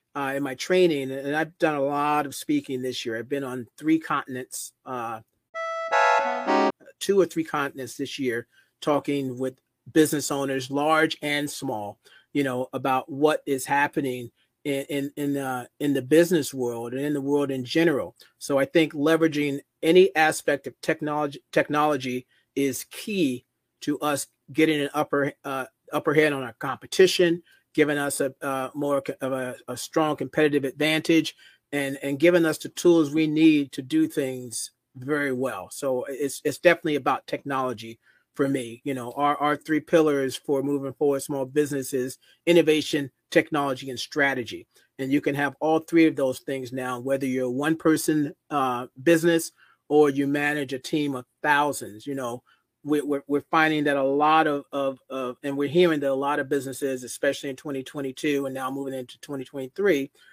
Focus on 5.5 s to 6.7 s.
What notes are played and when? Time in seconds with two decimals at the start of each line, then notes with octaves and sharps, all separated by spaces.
5.55 E5
5.92 B4 C#5 E5 F5 G#5 A5
6.25 B3
6.47 G#3 C#4 D#4 F#4 G4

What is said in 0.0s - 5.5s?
uh, in my training and i've done a lot of speaking this year. I've been on three continents uh,